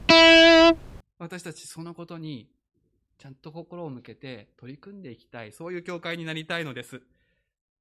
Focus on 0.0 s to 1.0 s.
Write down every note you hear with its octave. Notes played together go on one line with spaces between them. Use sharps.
E4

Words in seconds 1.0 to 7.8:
私たちそのことにちゃんと心を向けて取り組んでいきたい、そういう教会になりたいのです。